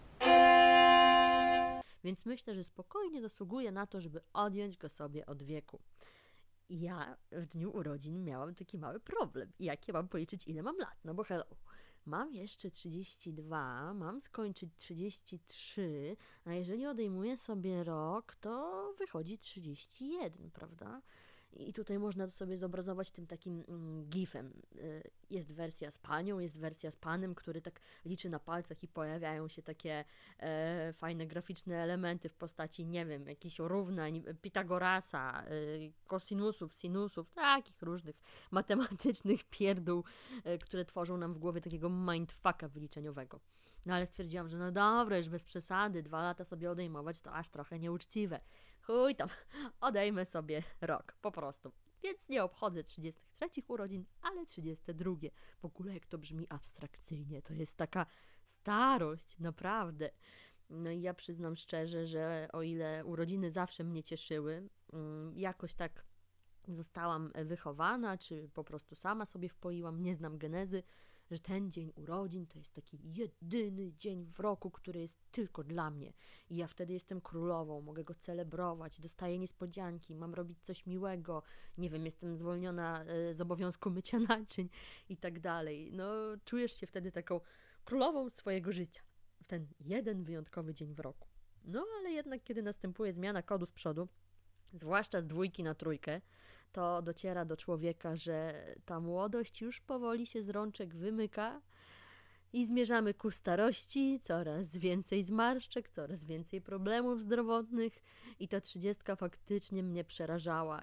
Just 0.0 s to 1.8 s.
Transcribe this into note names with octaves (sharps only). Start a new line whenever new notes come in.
C4 F4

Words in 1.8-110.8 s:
Więc myślę, że spokojnie zasługuje na to, żeby odjąć go sobie od wieku. Ja w dniu urodzin miałam taki mały problem. Jakie mam policzyć, ile mam lat? No bo hello. Mam jeszcze 32, mam skończyć 33, a jeżeli odejmuję sobie rok, to wychodzi 31, prawda? I tutaj można to sobie zobrazować tym takim mm, gifem. Y, Jest wersja z panią, jest wersja z panem, który tak liczy na palcach i pojawiają się takie e, fajne graficzne elementy w postaci, nie wiem, jakichś równań, Pitagorasa, y, kosinusów, sinusów, takich różnych matematycznych pierdół, e, które tworzą nam w głowie takiego mindfucka wyliczeniowego. No ale stwierdziłam, że no dobra, już bez przesady, dwa lata sobie odejmować to aż trochę nieuczciwe. Chuj tam, odejmę sobie rok, po prostu. Więc nie obchodzę 33 urodzin, ale 32. W ogóle jak to brzmi abstrakcyjnie, to jest taka starość, naprawdę. No i ja przyznam szczerze, że o ile urodziny zawsze mnie cieszyły, mm, jakoś tak zostałam wychowana, czy po prostu sama sobie wpoiłam, nie znam genezy, że ten dzień urodzin to jest taki jedyny dzień w roku, który jest tylko dla mnie. I ja wtedy jestem królową, mogę go celebrować, dostaję niespodzianki, mam robić coś miłego, nie wiem, jestem zwolniona e, z obowiązku mycia naczyń i tak dalej. No, czujesz się wtedy taką królową swojego życia w ten jeden wyjątkowy dzień w roku. No, ale jednak, kiedy następuje zmiana kodu z przodu, zwłaszcza z dwójki na trójkę, to dociera do człowieka, że ta młodość już powoli się z rączek wymyka i zmierzamy ku starości, coraz więcej zmarszczek, coraz więcej problemów zdrowotnych i ta trzydziestka faktycznie mnie przerażała.